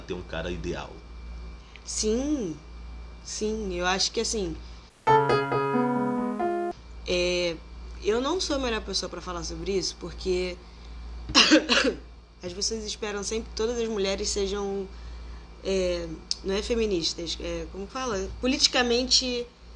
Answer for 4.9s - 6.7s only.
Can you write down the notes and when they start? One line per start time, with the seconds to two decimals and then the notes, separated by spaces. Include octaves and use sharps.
5.07 C#3 A4
5.29 C#3 G#4
5.51 C#3 G#4
5.73 B3
5.95 G#3
6.17 G#3
6.39 G#3 F4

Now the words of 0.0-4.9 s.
a ter um cara ideal. Sim, sim, eu acho que assim,